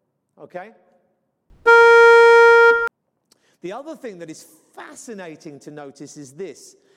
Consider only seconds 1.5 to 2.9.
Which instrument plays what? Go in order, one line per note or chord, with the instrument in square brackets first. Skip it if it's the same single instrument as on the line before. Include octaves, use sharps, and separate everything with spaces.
[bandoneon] A#4